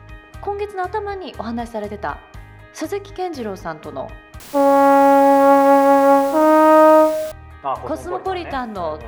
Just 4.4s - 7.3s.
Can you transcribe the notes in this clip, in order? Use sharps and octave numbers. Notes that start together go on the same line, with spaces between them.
C#4
D#4